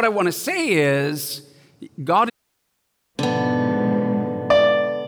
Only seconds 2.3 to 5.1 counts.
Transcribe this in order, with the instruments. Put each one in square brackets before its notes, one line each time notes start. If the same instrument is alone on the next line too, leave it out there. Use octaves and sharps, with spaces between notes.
[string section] G#2 B2 F3 [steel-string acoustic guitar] D3 B3
[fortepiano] D5